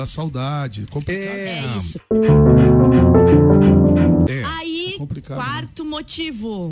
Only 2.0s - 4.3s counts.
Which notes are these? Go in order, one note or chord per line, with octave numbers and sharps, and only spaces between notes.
A3
D2
B2
B2
C4
F2
A4
D3
G3
F2
D4
E2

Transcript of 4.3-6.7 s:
é. Aí, É complicado, quarto motivo.